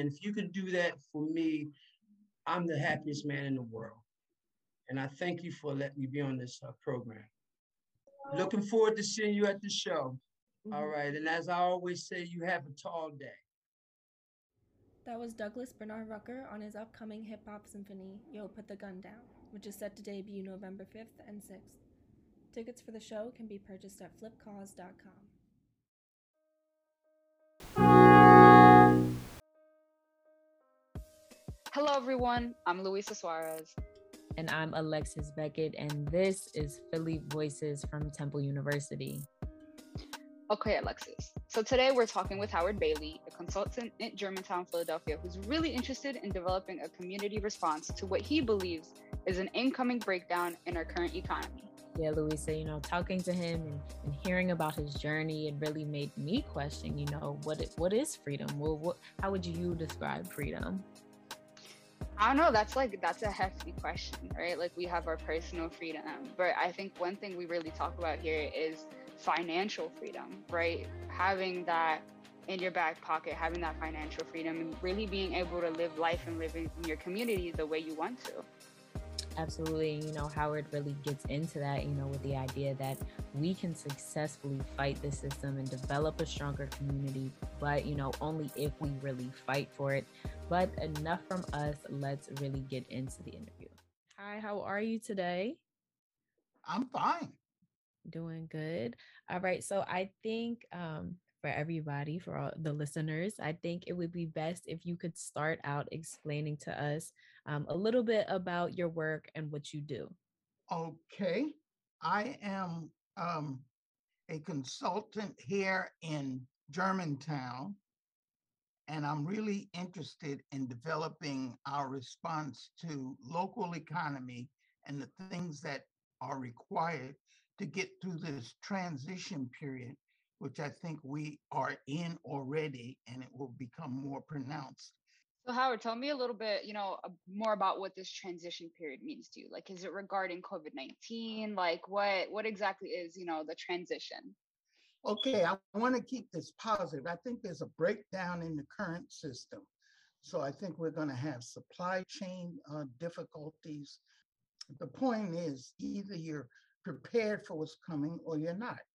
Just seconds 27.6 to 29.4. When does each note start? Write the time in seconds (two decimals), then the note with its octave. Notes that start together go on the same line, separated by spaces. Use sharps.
27.78 B1 F#4 G#4